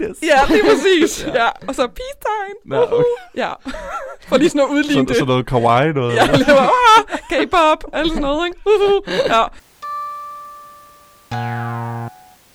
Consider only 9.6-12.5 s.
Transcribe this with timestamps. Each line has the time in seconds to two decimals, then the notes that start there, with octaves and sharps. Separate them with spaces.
9.82 D5
11.31 A#2 F#5 G#5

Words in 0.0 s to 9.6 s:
ja, det er præcis. Ja. ja. ja. Og så peace time. Nå, okay. Ja. For lige sådan at udligne Så, det. så noget kawaii noget. Ja, det var, ah, K-pop, alt sådan noget, ikke? Uhu. Ja,